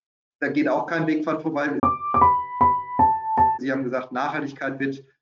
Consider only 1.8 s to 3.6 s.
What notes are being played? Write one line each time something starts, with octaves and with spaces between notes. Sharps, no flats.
D6
D6
B5
B5
A5
A5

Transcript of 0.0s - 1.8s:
da geht auch kein Weg vorbei.